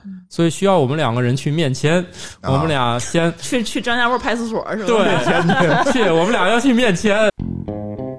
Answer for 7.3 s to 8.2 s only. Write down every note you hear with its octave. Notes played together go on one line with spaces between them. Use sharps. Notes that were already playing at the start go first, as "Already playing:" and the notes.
F1
G#2
C3